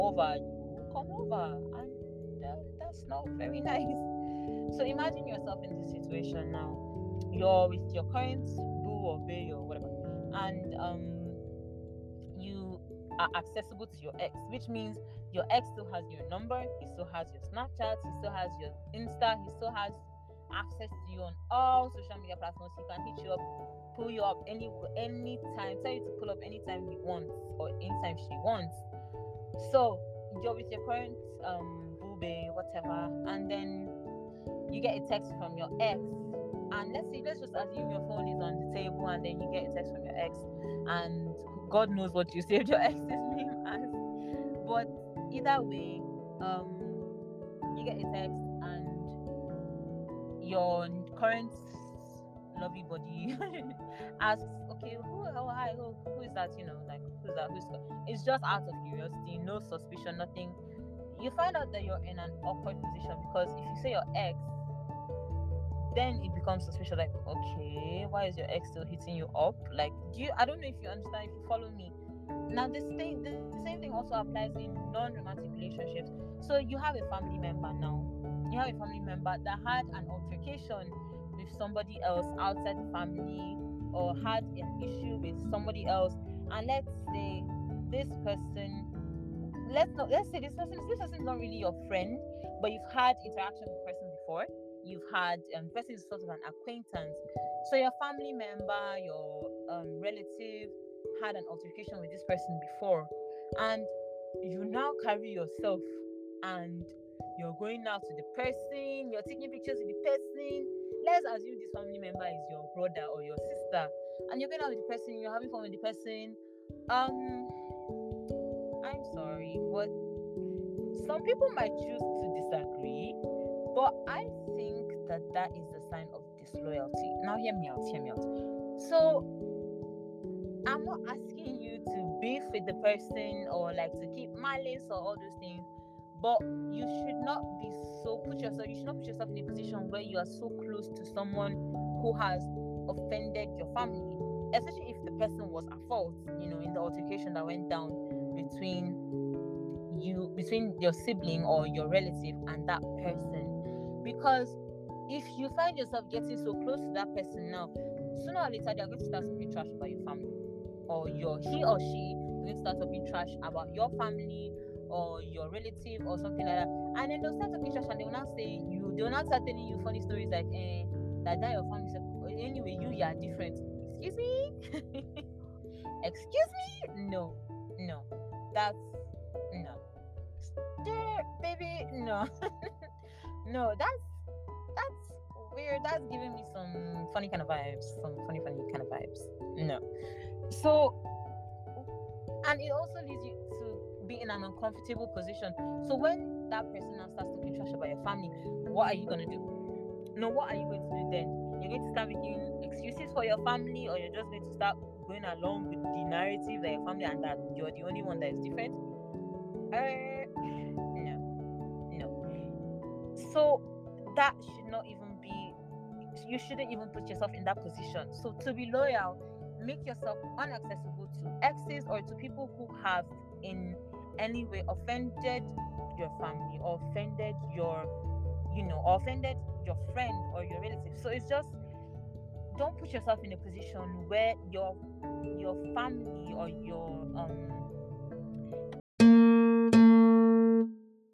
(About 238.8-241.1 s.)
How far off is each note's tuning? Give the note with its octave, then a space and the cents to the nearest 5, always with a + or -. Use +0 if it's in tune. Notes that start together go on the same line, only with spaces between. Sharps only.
A#3 -20
A#3 -45